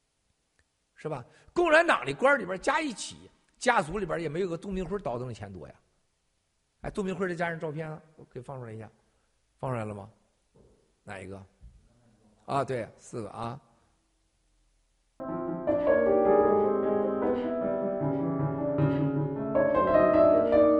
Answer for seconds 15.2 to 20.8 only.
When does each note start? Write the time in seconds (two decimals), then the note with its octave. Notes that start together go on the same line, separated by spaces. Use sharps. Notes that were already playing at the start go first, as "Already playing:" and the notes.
Already playing: C4 E4
15.28 F3
15.48 F3
15.67 D4 D5
15.87 A#3 C#5
16.06 D4 G4
16.25 G3 G#4
16.39 G#4
16.44 G#3 A4
16.64 C4
16.83 G#3
17.03 C4
17.22 B3 B4
17.42 E4
17.61 G3
17.81 G3
18.00 C#3
18.19 E3
18.39 C#3
18.58 D4
18.78 C#3
18.97 C#3
19.16 C#3
19.36 A3
19.55 D4 C#5
19.75 F#3 C5
19.87 E5
19.94 F#3 D#5
20.13 D4 E5
20.33 A#3
20.52 D#4 D5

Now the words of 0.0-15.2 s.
是吧？共产党的官里边加一起，家族里边也没有个杜明辉倒腾的钱多呀。哎，杜明辉的家人照片，我可以放出来一下，放出来了吗？哪一个？啊，对，四个啊。